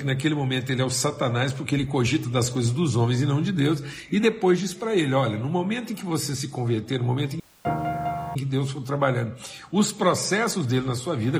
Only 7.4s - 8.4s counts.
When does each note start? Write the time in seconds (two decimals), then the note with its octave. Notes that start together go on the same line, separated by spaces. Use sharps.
7.65 F1 D#2 D#3 F5
7.85 F5
8.05 F5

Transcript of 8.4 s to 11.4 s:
que Deus for trabalhando, os processos dele na sua vida,